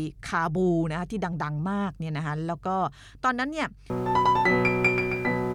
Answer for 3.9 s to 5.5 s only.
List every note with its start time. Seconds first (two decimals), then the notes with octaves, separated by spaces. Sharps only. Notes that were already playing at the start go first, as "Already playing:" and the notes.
Already playing: B2 F#3
4.06 A5
4.15 B5
4.25 B5
4.35 A5
4.45 F#3 B6
4.50 B2
4.65 D7
4.84 D7
4.98 D7
5.11 D7
5.25 B2 F#3 B6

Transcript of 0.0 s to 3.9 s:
คาบูนะคะที่ดัง ๆ มากเนี่ยนะคะแล้วก็ตอนนั้นเนี่ย